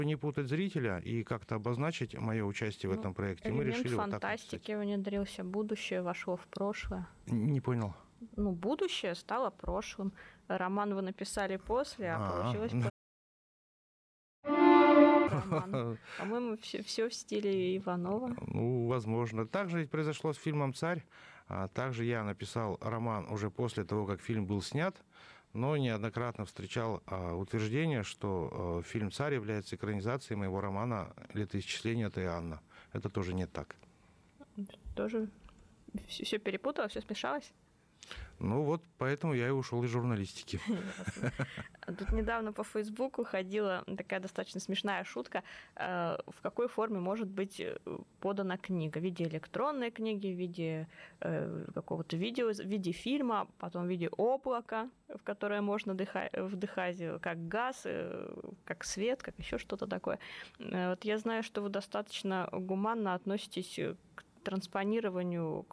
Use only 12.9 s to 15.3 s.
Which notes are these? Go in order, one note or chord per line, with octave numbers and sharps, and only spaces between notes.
D4 E4 F4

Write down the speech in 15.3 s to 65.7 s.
роману. По-моему, все, все в стиле Иванова. Ну, возможно. Так же ведь произошло с фильмом «Царь». А также я написал роман уже после того, как фильм был снят, но неоднократно встречал а, утверждение, что а, фильм «Царь» является экранизацией моего романа «Летоисчисление от Иоанна». Это тоже не так тоже все перепутала, все смешалось? Ну вот, поэтому я и ушел из журналистики. Тут недавно по Фейсбуку ходила такая достаточно смешная шутка, э, в какой форме может быть э, подана книга. В виде электронной книги, в виде э, какого-то видео, в виде фильма, потом в виде облака, в которое можно вдыхать как газ, как свет, как еще что-то такое. Вот я знаю, что вы достаточно гуманно относитесь к транспонированию